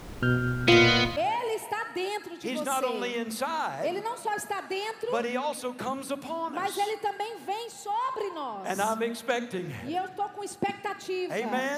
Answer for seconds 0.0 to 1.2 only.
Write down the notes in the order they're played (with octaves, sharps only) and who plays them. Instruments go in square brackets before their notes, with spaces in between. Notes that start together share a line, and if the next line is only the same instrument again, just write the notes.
[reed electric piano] B2 F6 G6
[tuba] A#2 [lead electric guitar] B3 [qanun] F4 D#5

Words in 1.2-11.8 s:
Ele está dentro de He's not only você. inside, Ele não só está dentro, but He also comes upon mas us. ele também vem sobre nós. And I'm expecting. E eu estou com expectativa Amen.